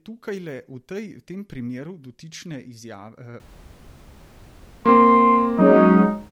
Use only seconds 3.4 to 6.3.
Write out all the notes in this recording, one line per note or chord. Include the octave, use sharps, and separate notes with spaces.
A#3 C4 C6
F#3 G#3 C#4 D#4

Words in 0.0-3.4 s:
tukaj le v, tej, v tem primeru dotične izjave,